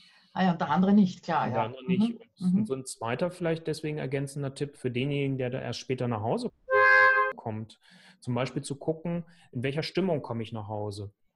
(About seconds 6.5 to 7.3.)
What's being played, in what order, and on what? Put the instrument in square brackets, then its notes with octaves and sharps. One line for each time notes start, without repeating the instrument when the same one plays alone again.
[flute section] G#4 C5